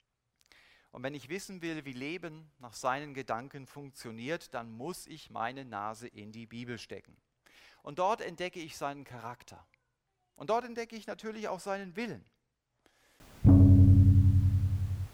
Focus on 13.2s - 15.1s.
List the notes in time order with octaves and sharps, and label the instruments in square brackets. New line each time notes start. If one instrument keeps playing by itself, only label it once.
[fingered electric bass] F1 G2 C#4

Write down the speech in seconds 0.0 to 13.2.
Und wenn ich wissen will, wie Leben nach seinen Gedanken funktioniert, dann muss ich meine Nase in die Bibel stecken. Und dort entdecke ich seinen Charakter. Und dort entdecke ich natürlich auch seinen Willen.